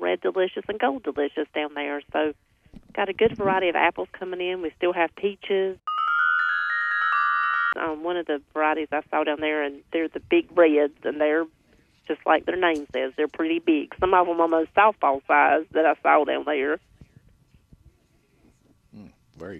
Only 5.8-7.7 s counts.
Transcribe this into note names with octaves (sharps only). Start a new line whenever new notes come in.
D#6
E6
F6
F#6
A6
G#6
A#6
A6
G#6
E6
D6
E6
F6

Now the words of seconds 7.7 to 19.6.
Um, one of the varieties I saw down there, and they're the big reds, and they're just like their name says, they're pretty big. Some of them almost softball size that I saw down there. Very